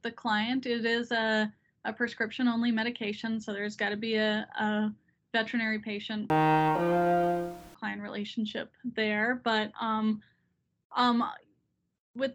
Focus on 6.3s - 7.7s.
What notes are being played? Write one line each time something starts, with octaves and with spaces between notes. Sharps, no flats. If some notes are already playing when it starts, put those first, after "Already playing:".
Already playing: D#3
F3